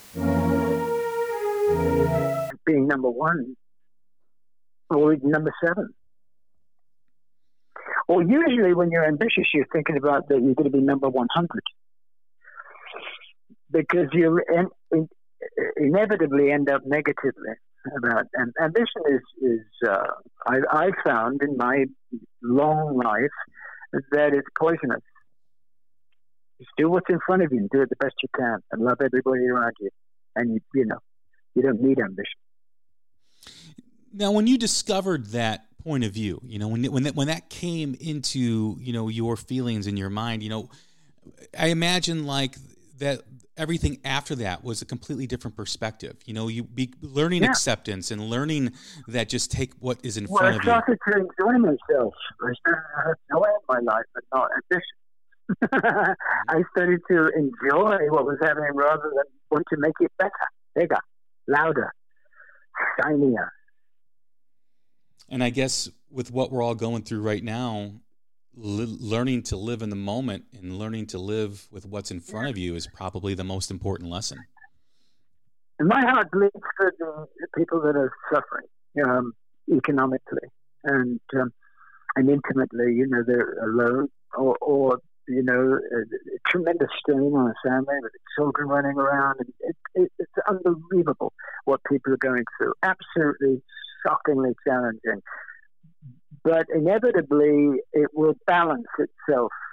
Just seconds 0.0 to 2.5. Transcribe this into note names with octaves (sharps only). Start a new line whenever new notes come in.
F2 E3 A#3 C#4 A#4
A#4
G#4
E2 C#3 E3 A#4
E5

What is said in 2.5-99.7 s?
being number one or number seven. Well, usually when you're ambitious, you're thinking about that you're going to be number 100 because you in, in, inevitably end up negatively about and ambition is is uh, I, I found in my long life that it's poisonous. Just do what's in front of you and do it the best you can and love everybody around you. And you, you know, you don't need ambition. Now, when you discovered that point of view, you know, when when that, when that came into you know your feelings in your mind, you know, I imagine like that everything after that was a completely different perspective. You know, you be learning yeah. acceptance and learning that just take what is in well, front of you. I started to enjoy myself. I started to enjoy my life, but not ambition. I started to enjoy what was happening rather than want to make it better, bigger, louder, shinier. And I guess with what we're all going through right now, learning to live in the moment and learning to live with what's in front of you is probably the most important lesson. And my heart bleeds for the, people that are suffering um, economically and um, and intimately. You know, they're alone or, or you know, a, a tremendous strain on a family with children running around. And it, it, it's unbelievable what people are going through. Absolutely shockingly challenging. But inevitably, it will balance itself.